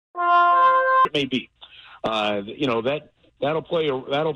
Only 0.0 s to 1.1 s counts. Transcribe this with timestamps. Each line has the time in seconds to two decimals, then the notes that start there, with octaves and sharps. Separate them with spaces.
0.17 F4
0.52 C5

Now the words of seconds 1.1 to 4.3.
it may be. Uh, you know that that'll play a that'll